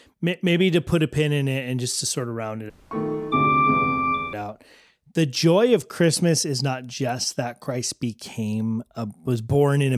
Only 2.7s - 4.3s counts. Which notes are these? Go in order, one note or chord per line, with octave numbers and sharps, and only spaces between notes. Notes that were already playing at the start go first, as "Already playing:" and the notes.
D#3 A3 C#6
D2 C3 G#4 D6
E2 C3 G#3